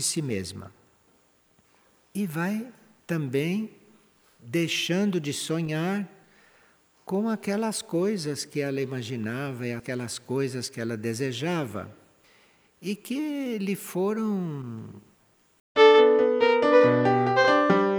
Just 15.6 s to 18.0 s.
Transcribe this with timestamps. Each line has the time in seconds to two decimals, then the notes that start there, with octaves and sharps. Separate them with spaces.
15.76 D4 A4
15.98 B3
16.19 B3
16.41 B3 A#4
16.62 D4
16.73 B4
16.83 B2
17.05 G4
17.27 G4
17.36 C5
17.48 D4
17.70 G3